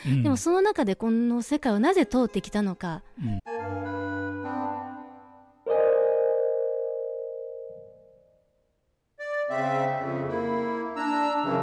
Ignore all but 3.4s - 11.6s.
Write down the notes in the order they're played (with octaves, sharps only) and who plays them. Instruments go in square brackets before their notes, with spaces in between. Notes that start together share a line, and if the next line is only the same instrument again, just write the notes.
[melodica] A#3 G#5 A5
[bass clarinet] G2 [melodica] F5
[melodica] B4
[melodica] B3 D4 [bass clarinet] C4
[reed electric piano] A#4 C5 D5 D#5 G#5
[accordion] D5
C#3 C4 E5
F2 C#3
A#3 E4
D4 A#5 E6
F#2 C#3 E3